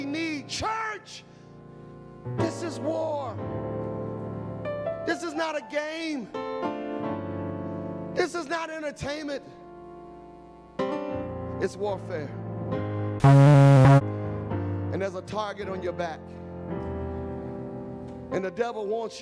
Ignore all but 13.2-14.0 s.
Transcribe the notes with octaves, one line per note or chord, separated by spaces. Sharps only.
C#3
D3
C#3
C3
C#3